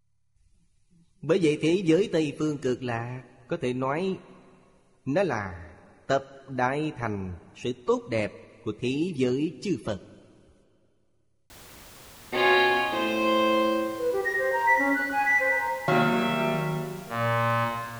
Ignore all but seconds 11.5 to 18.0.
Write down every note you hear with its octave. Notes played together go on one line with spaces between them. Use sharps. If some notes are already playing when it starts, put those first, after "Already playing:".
B2 C#4 F4
A2 C5
B4
G4
A#6
C5
A#5
B6
C#4
F#6
G#5
B6
C5
A#5
D#3 F#3 G3 A#3 E5 F5
A#2